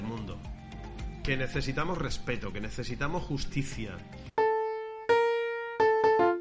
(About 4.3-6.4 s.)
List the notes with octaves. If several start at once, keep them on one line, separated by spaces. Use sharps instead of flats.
A4
A#4
A4
A4
F4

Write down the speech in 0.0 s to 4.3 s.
mundo, que necesitamos respeto, que necesitamos justicia